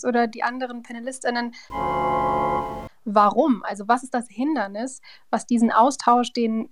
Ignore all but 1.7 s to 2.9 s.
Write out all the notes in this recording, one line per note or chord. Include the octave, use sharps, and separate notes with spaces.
D2 F3 A3 C#4 B5 C6